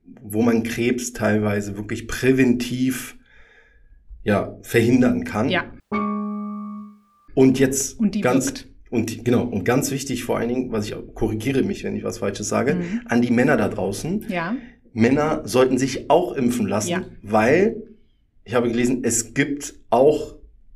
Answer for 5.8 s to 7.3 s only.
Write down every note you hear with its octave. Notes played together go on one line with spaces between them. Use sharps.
G#3 C#6 D6 C#7